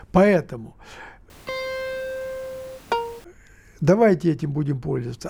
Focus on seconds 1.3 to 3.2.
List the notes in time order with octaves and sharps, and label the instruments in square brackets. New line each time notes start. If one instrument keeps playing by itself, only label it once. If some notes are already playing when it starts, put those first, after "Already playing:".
[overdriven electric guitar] C5
[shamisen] A#4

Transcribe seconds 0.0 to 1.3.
Поэтому